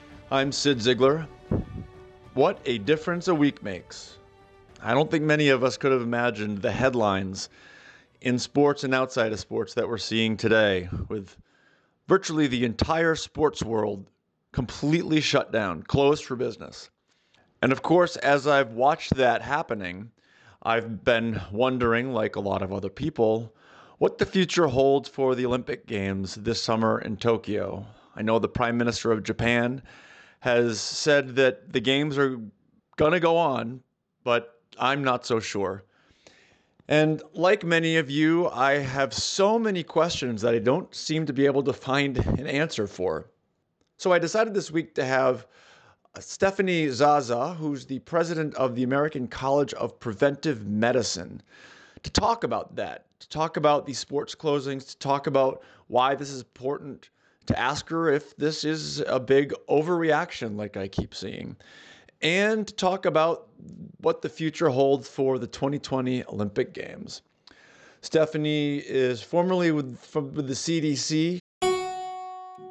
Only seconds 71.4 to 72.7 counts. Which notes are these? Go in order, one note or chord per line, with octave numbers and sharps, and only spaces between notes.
F#4